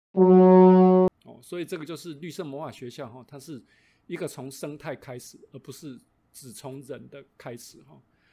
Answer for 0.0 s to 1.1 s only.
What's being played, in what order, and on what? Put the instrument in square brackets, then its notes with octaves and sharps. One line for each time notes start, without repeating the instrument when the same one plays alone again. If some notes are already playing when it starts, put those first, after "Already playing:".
[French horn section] F#3